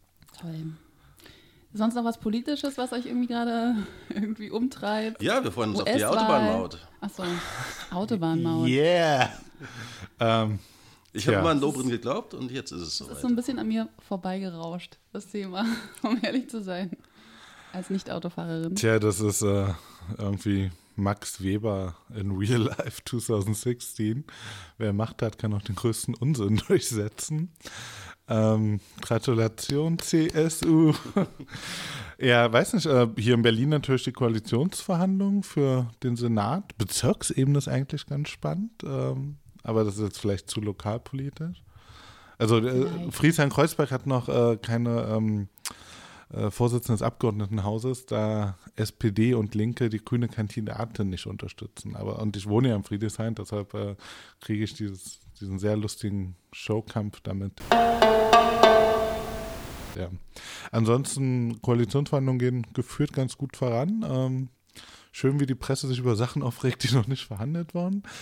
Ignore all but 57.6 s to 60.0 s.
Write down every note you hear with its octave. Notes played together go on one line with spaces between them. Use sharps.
A#3
A3
A#3
A3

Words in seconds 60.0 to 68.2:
Ja. Ansonsten Koalitionsverhandlungen gehen geführt ganz gut voran. Ähm, Schön, wie die Presse sich über Sachen aufregt, die noch nicht verhandelt wurden.